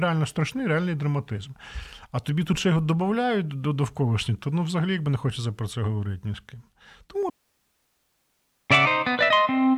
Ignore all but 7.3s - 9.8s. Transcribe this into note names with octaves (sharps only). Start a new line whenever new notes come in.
C#3 D5 E5 F#5 D6
D#4 C5
B3
B4 D5 E5
D#5 C6
C4